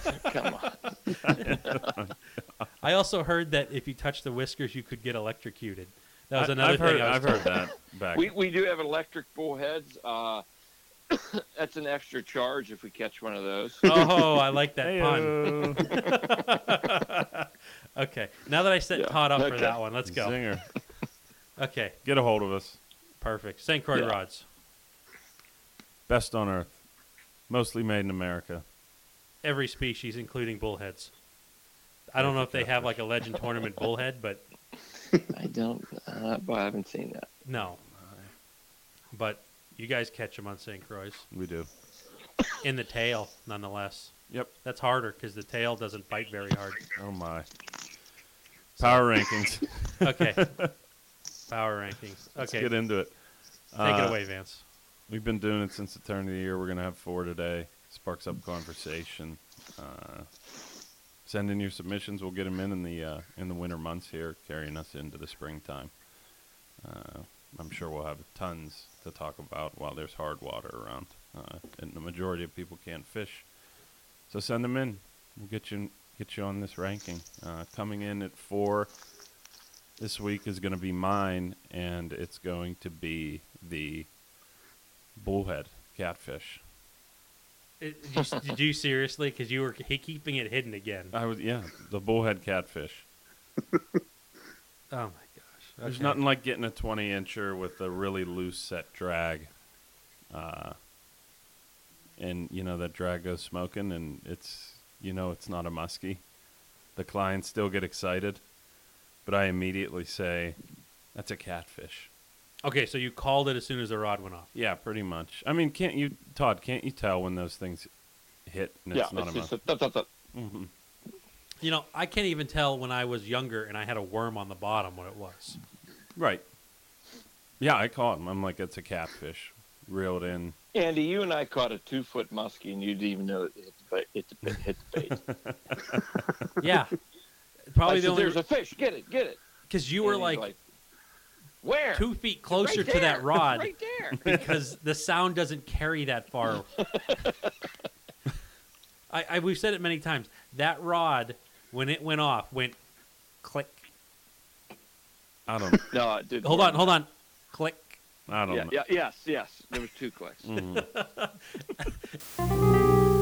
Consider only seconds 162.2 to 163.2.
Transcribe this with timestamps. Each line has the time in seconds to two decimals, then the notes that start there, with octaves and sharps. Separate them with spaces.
162.39 B1 F4
162.51 G4
162.54 B1
162.62 G#4
162.70 B2 G4
162.85 B1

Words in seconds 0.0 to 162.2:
come on. I also heard that if you touch the whiskers, you could get electrocuted. That was I- another I've thing heard, I was I've heard that back. We we do have electric bullheads. Uh, that's an extra charge if we catch one of those. Oh, I like that pun. Okay, now that I set Yeah, Todd up for that one, let's go. Zinger. Okay, Get a hold of us. perfect. St. Croix Yeah. rods. Best on earth. Mostly made in America. Every species, including bullheads. I don't know if they have like a legend tournament bullhead, but I don't. Uh, but I haven't seen that. no. But you guys catch them on St. Croix We do. in the tail, nonetheless. Yep. That's harder because the tail doesn't bite very hard. Oh my. Power rankings. Okay. Power rankings. Okay. Let's Okay, get take into it. Take it Uh, away, Vance. We've been doing it since the turn of the year. We're gonna have four today. Sparks up conversation. Uh, send in your submissions. We'll get them in in the uh, in the winter months here, carrying us into the springtime. Uh, I'm sure we'll have tons to talk about while there's hard water around, uh, and the majority of people can't fish. So send them in. We'll get you get you on this ranking. Uh, coming in at four this week is going to be mine, and it's going to be the bullhead catfish. It- did, you, did you seriously? Because you were he- keeping it hidden again. I was yeah, the bullhead catfish. Oh my gosh. There's nothing like getting a 20 incher with a really loose set drag. Uh, and you know that drag goes smoking, and it's you know it's not a muskie. The clients still get excited, but I immediately say that's a catfish. Okay, so you called it as soon as the rod went off. Yeah, pretty much. I mean, can't you, Todd? Can't you tell when those things hit and yeah, it's not it's a Mhm. You know, I can't even tell when I was younger and I had a worm on the bottom what it was. Right. Yeah, I caught him. I'm like, it's a catfish. Reeled in. Andy, you and I caught a two foot muskie, and you didn't even know it hit the bait. It hit the bait. Yeah, I probably the said, only "There's a fish. Get it, get it." because you And were he's like, "Where?" two feet closer Right to that rod right there. because the sound doesn't carry that far. I, I we've said it many times. That rod, when it went off, went click. I don't. No, it didn't. Hold on, hold on, click. I don't Yeah, know. yeah, yes, yes. There was two clicks. Mhm.